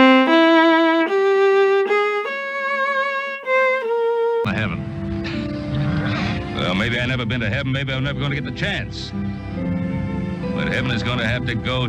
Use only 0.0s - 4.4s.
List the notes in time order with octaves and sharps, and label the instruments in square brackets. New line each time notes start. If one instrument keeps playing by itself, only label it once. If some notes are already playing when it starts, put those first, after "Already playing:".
Already playing: [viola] C4
E4
G4
G#4
C#5
C5
A#4